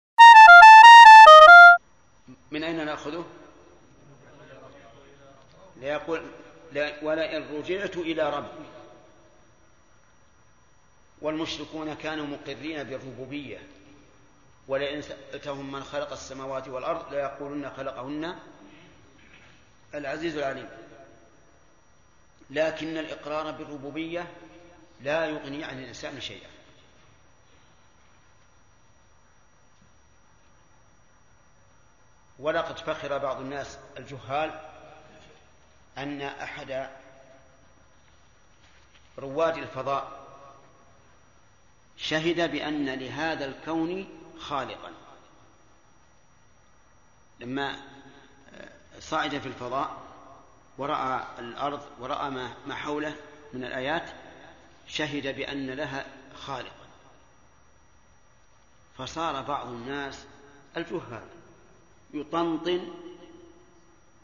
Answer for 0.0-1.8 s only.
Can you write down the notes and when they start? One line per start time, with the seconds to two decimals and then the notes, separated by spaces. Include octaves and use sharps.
0.19 A#5
0.34 A5
0.48 F5
0.62 A5
0.84 A#5
1.05 A5
1.27 D#5
1.41 D#5
1.48 F5